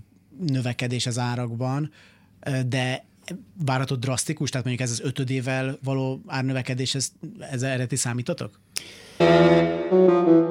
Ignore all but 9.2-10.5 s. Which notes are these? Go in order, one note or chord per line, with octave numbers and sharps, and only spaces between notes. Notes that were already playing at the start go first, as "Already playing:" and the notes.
Already playing: E2 F3
F#3
F3
E3